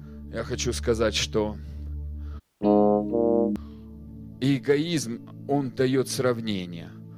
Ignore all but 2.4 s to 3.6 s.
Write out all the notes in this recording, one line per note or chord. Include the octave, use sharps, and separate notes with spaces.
C#2 G#2 C#3 G#3 D#4
A#2